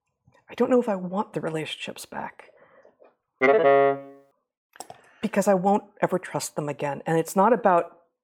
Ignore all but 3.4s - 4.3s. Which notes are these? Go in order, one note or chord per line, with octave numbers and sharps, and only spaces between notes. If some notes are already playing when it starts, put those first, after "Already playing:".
C3
C#3
A3
E3
C#3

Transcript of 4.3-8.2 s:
because I won't ever trust them again. And it's not about